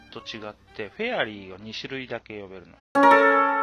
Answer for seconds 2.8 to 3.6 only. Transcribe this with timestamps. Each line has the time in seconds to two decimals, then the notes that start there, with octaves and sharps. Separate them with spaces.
2.95 C#4
3.03 A#4
3.11 A4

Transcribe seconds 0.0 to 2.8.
と違ってフェアリーを2種類だけ呼べるの。